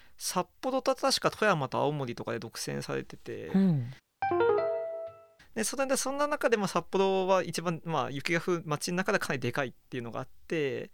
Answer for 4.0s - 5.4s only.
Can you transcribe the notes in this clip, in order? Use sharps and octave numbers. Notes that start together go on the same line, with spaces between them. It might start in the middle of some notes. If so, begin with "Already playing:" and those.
G5
F4
A#4
G#4
E5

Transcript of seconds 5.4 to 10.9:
でそれでそんな中でも札幌は一番、まあ、雪が降る街の中でかなりでかいっていうのがあって、